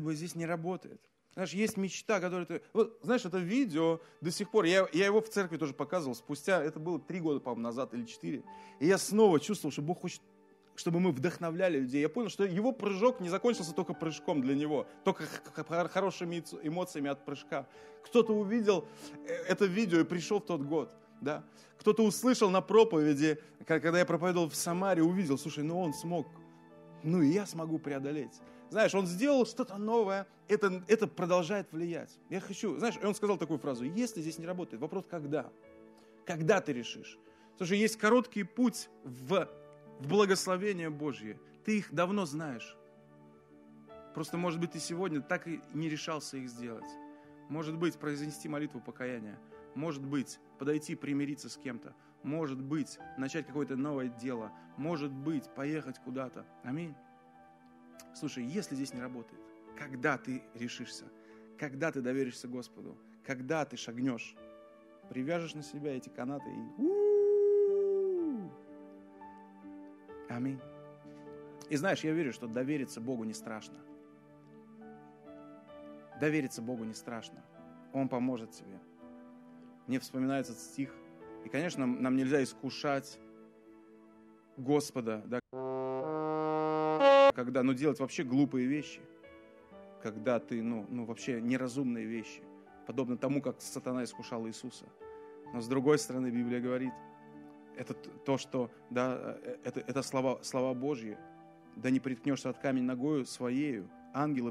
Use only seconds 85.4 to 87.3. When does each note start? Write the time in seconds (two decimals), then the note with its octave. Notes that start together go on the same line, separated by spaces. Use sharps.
85.53 C3
86.03 D#3
87.00 C#4